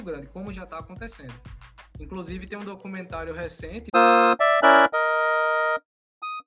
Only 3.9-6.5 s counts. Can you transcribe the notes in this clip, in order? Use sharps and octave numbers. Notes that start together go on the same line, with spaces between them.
A#3 F4 C5 D#6 E6
D5 E5
C#4 E4 A#4 D5 E5 F#6
A#4 D#5
D#6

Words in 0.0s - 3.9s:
grande, como já está acontecendo. Inclusive tem um documentário recente